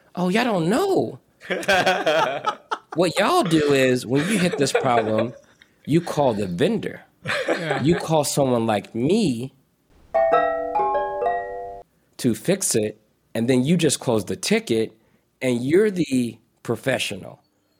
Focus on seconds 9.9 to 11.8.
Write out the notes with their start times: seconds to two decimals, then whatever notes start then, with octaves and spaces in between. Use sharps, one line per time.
10.14 E5 G5
10.32 D4 B4 F5 E6
10.75 G4 G#5
10.94 D5
11.21 B4 F5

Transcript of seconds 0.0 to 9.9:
oh, y'all don't know. what y'all do is when you hit this problem, you call the vendor. Yeah. You call someone like me